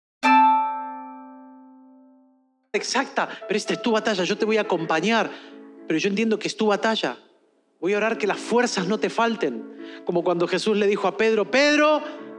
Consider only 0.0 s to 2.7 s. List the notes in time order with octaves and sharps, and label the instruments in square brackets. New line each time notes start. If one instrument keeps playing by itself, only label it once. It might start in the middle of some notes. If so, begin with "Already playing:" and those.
[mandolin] C4 D5 A5 E6